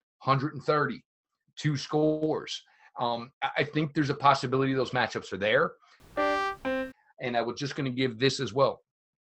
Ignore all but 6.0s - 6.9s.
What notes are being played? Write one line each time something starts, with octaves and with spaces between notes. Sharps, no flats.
D4 G4
C4